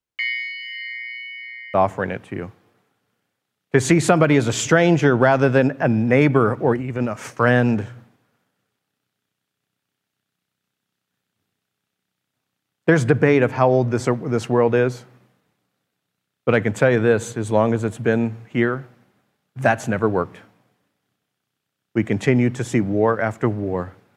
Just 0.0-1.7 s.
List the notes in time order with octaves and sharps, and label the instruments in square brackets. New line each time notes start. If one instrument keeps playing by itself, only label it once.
[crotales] A#6 C7 C#7 F#7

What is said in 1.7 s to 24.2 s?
offering it to you. To see somebody as a stranger rather than a neighbor or even a friend. There's debate of how old this, this world is. But I can tell you this as long as it's been here, that's never worked. We continue to see war after war.